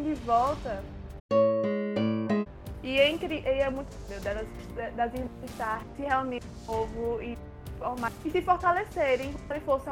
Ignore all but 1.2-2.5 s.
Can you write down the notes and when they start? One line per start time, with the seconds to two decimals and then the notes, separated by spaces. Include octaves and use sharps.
1.31 A2 C#5
1.64 G#3
1.96 A2 D5
2.29 G#3 E5